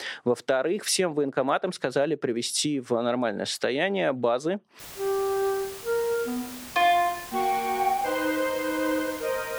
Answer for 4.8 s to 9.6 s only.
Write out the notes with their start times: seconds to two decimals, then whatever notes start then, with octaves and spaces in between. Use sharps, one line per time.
4.98 G4
5.84 A#4
6.26 B3
6.76 F4
7.31 A#3 F#4 G5 C#6
8.03 D#4 B4 C5 C6
8.51 B4
9.20 A#4 C5 D#5